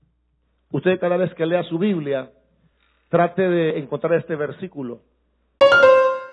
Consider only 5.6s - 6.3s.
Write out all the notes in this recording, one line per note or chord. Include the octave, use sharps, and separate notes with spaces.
C#5
F6
C5